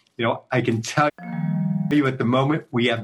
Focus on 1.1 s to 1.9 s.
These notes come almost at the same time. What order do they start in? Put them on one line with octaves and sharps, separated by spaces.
F3 A#3 D#3 G3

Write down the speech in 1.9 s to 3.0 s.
you at the moment we have